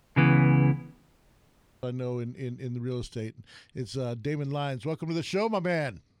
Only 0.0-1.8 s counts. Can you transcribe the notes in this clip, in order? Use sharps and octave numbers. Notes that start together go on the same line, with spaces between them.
C#2 C#3 E3 B3